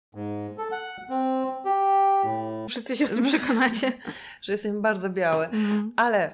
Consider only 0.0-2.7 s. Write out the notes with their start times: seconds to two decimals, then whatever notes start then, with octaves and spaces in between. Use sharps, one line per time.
0.15 G#2
0.58 A4
0.72 F#5
1.09 C4
1.65 G4
2.24 A2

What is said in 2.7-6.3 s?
wszyscy się o tym przekonacie. Że jestem bardzo białe. Ale